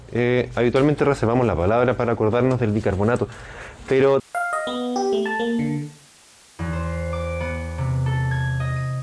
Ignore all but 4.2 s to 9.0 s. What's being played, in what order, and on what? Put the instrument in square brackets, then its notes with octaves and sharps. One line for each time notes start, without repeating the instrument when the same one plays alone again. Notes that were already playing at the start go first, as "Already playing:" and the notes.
[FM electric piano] F5
D#5
B3
G4
A3
A5
A#3
D3
[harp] E2
C5
D6
B3
C3
A4
G#6
D#5
D#7